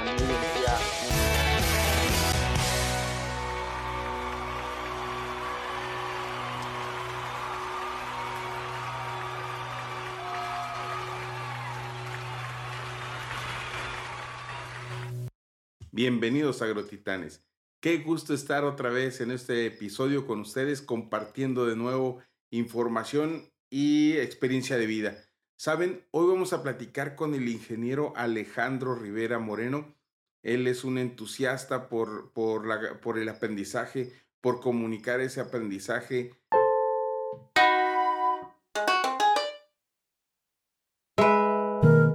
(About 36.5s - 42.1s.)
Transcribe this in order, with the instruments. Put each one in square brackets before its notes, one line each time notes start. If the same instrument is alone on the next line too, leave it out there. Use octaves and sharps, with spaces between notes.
[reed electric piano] A4 C5 A5
[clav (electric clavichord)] D#4 [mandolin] F#4 [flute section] B5
[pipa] G#3
F#4
C4
G#4
D5
[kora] G#3 B4 [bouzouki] E5
[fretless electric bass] B2 D#3 A#3 [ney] A#4